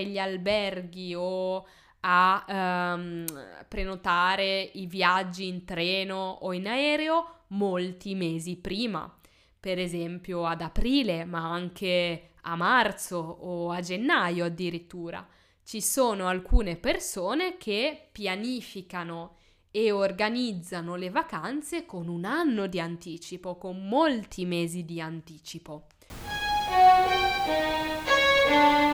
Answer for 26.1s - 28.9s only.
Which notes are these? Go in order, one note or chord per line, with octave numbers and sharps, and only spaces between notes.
G#5
F#4
G5
D#4
C#5
D4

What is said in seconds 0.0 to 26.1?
gli alberghi o a um, prenotare i viaggi in treno o in aereo molti mesi prima, per esempio ad aprile, ma anche a marzo o a gennaio addirittura ci sono alcune persone che pianificano e organizzano le vacanze con un anno di anticipo, con molti mesi di anticipo.